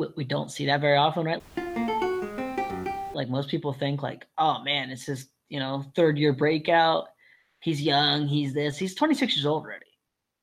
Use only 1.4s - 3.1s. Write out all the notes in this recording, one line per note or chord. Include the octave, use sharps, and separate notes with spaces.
F4
A#3
A4
F#4
G#3
C4
G4
F#2
G4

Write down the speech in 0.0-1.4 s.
We, we don't see that very often, right?